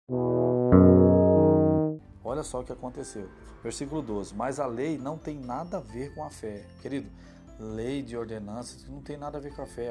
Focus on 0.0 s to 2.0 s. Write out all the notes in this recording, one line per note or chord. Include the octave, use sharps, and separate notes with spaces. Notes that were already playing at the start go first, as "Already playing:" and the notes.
E2 B2
F#2 G#4 A#4 D#5
D#3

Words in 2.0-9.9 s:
Olha só o que aconteceu. Versículo 12. Mas a lei não tem nada a ver com a fé. Querido, lei de ordenanças não tem nada a ver com a fé.